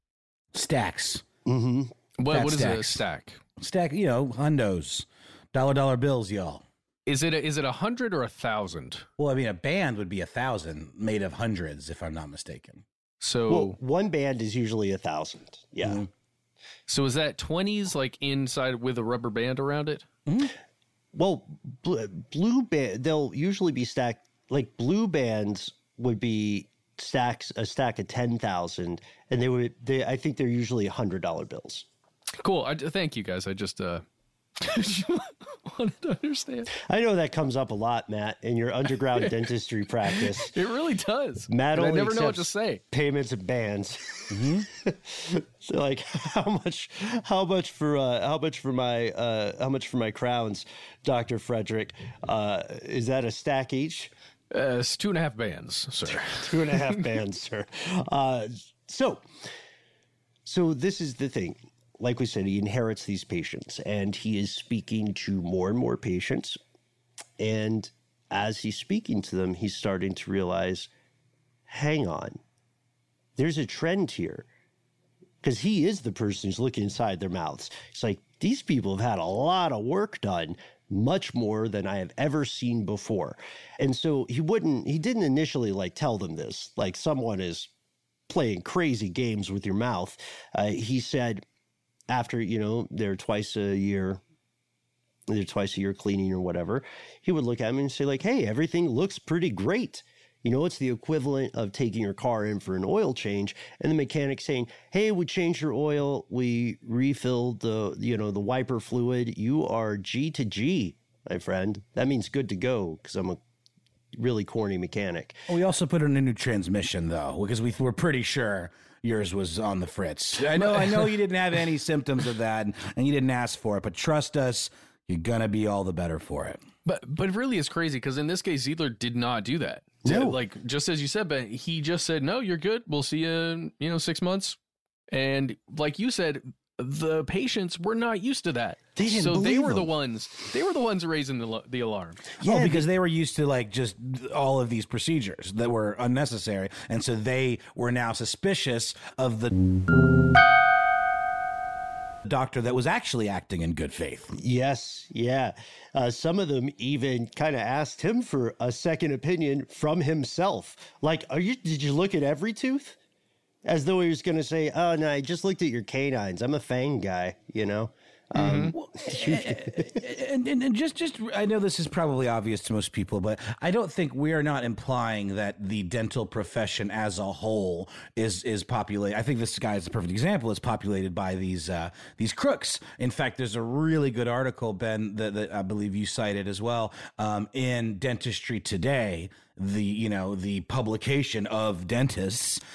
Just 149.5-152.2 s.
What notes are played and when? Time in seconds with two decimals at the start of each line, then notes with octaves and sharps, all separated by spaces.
149.51 F#2
149.88 E2 C3 F6
150.35 F5 F#5 D#6 F#6 G6 C#7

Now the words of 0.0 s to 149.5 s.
Stacks. Mm-hmm. What, what is a stack? Stack, you know, hundos, dollar dollar bills, y'all. Is it a, is it a hundred or a thousand? Well, I mean, a band would be a thousand made of hundreds, if I'm not mistaken. So well, one band is usually a thousand. Yeah. Mm-hmm. So is that twenties like inside with a rubber band around it? Mm-hmm. Well, bl- blue band they'll usually be stacked like blue bands would be stacks a stack of ten thousand, and they would they I think they're usually hundred dollar bills. Cool. I, thank you guys. I just uh, wanted to understand. I know that comes up a lot, Matt, in your underground dentistry practice. It really does. Matt I never know what to say. Payments and bands. Mm-hmm. so, like, how much? How much for? Uh, how much for my? Uh, how much for my crowns, Doctor Frederick? Uh, is that a stack each? Uh, it's two and a half bands, sir. two and a half bands, sir. Uh, so, so this is the thing like we said, he inherits these patients and he is speaking to more and more patients. And as he's speaking to them, he's starting to realize hang on, there's a trend here. Because he is the person who's looking inside their mouths. It's like, these people have had a lot of work done. much more than I have ever seen before. And so he wouldn't, he didn't initially like tell them this, like someone is playing crazy games with your mouth. Uh, he said, after, you know, they're twice a year, they're twice a year cleaning or whatever, he would look at me and say, like, hey, everything looks pretty great. You know, it's the equivalent of taking your car in for an oil change and the mechanic saying, Hey, we changed your oil. We refilled the, you know, the wiper fluid. You are G to G, my friend. That means good to go because I'm a really corny mechanic. We also put in a new transmission though, because we were pretty sure yours was on the fritz. I know, I know you didn't have any symptoms of that and, and you didn't ask for it, but trust us, you're gonna be all the better for it. But but really, it's crazy because in this case, Zeidler did not do that. No. like just as you said, but he just said, "No, you're good. We'll see you, in, you know, six months." And like you said, the patients were not used to that. They didn't so they believe were the ones. They were the ones raising the the alarm. oh, because they were used to like just all of these procedures that were unnecessary, and so they were now suspicious of the